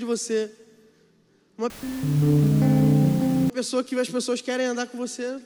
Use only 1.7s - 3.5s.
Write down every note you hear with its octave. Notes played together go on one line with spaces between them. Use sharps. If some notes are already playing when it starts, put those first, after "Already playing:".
C4
D3
D3
G#3
C4
D3
F3
C4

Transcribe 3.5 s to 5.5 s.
pessoa que as pessoas querem andar com você,